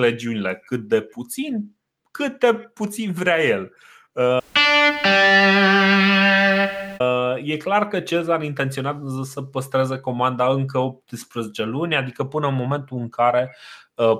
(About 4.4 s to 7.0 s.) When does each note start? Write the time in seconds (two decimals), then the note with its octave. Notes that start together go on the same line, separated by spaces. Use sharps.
4.56 D4
5.05 G3